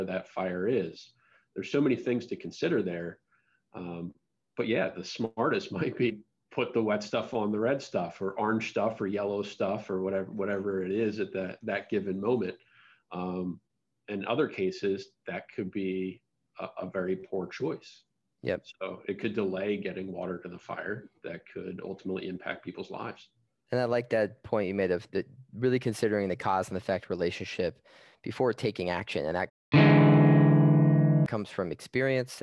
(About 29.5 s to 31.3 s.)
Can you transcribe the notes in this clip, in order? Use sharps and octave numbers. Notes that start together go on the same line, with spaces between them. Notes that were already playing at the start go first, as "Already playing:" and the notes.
D3 E3 G#3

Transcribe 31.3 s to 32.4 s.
comes from experience